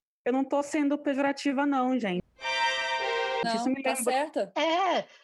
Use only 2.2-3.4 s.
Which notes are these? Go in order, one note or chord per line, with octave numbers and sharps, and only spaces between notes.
C5 E5 A#5 D6 G6
G4 A#4 C5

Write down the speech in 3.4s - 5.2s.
Não, isso me tá lembra... certa. É,